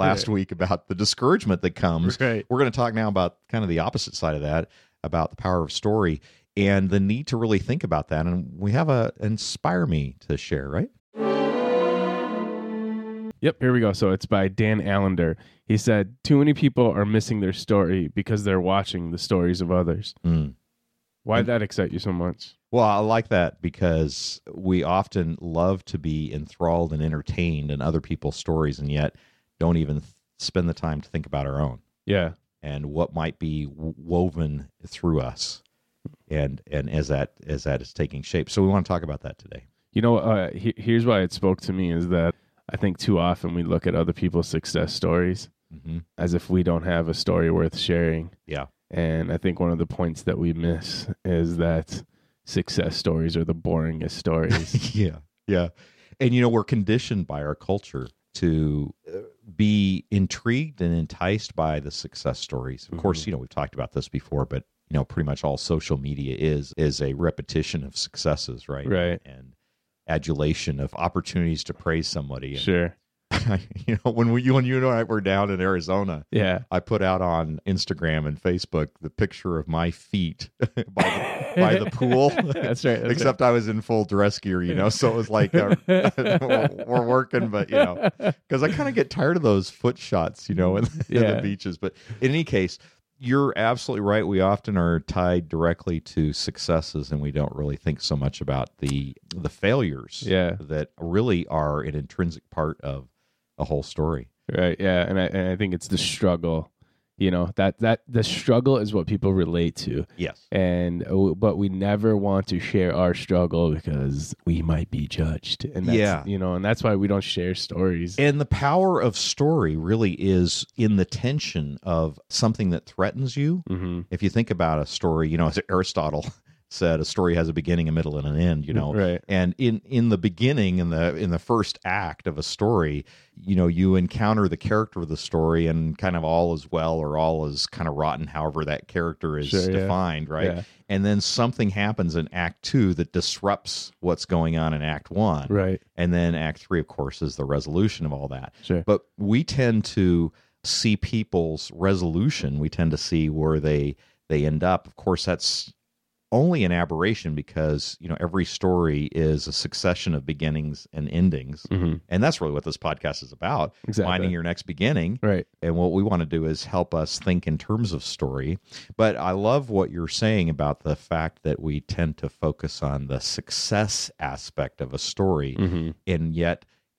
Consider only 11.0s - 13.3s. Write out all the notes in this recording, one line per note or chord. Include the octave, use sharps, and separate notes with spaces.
D3 A3 C#4 G4
F#3 B3 D#4 F4 B4
A3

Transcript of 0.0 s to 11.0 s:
last week about the discouragement that comes. Right. We're going to talk now about kind of the opposite side of that, about the power of story and the need to really think about that. And we have a inspire me to share, right?